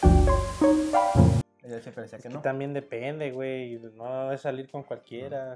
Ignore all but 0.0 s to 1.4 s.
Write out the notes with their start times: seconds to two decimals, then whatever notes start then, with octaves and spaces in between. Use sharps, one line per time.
0.03 G1 D2 F3 D4 F#4 G5
0.27 C#5 C6
0.61 D#4 C#5
0.93 D5 F5 G5 B5
1.15 F2 A2 C#3 F3 A#3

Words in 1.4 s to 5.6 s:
Ella siempre decía Es que que no. también depende, güey. No es salir con cualquiera.